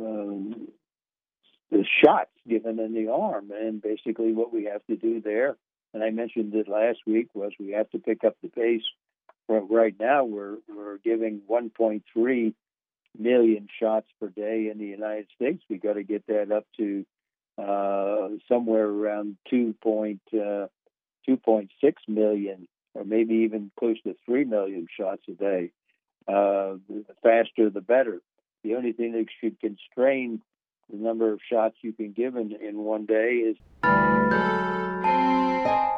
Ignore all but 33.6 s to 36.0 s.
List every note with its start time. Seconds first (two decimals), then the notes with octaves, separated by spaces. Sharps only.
33.83 D2 E3 G3 B5 F6 A6
34.31 F#3 G#3 A4 G6
35.04 C4 A5
35.65 D#5 G#5